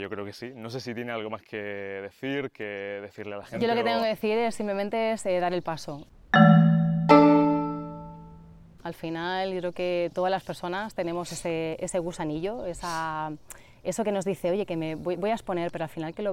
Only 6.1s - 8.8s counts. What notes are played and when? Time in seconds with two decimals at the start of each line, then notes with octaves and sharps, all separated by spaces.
6.34 E3 G#3 A3
7.09 D4 A4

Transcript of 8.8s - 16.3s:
Al final, yo creo que todas las personas tenemos ese, ese gusanillo, esa eso que nos dice, oye, que me voy, a exponer, pero al final que lo